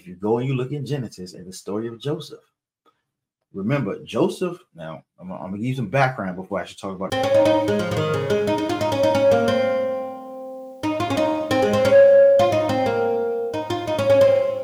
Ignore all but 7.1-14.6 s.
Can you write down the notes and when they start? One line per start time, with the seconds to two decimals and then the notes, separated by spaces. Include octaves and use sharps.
7.12 C4
7.23 C#4
7.34 D#4
7.45 D#4
7.68 G#3
7.79 F3
7.91 F3
7.97 D#3
8.14 C#3
8.30 G#3
8.47 D#4
8.58 D#4
8.69 F4
8.81 D#4
8.92 C#4
9.03 D#4
9.15 C#4
9.31 A#3
9.48 C4
10.83 D#4
11.00 F4
11.10 C#4
11.17 D#4
11.51 C4
11.62 G#3
11.73 C4
11.85 C#4
12.39 F4
12.52 D#4
12.69 C4
12.86 A#3
13.54 D#4
13.70 F4
13.87 D#4
13.99 C#4
14.10 C#4
14.21 C4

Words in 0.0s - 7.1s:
if you go and you look in Genesis and the story of Joseph, remember Joseph. Now I'm, I'm, gonna give you some background before I should talk about